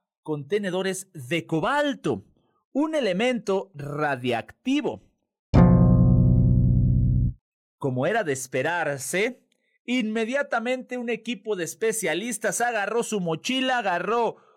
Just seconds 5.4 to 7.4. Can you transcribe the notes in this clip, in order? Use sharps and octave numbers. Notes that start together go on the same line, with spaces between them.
F#1 B1 B2 F3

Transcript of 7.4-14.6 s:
Como era de esperarse, inmediatamente un equipo de especialistas agarró su mochila, agarró